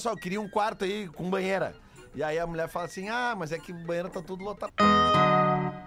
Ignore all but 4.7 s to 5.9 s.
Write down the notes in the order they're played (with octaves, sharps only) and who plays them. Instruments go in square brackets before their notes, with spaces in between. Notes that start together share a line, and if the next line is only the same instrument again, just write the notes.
[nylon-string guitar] E2 G#3 [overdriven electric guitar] D#5
[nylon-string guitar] D3 F#3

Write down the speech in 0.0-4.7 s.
só, eu queria um quarto aí com banheira. E aí a mulher fala assim, ah, mas é que o banheiro tá tudo lotado.